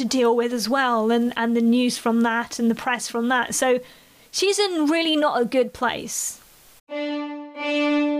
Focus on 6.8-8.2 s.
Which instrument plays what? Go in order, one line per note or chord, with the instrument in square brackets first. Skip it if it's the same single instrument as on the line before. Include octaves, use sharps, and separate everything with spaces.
[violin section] D4
D4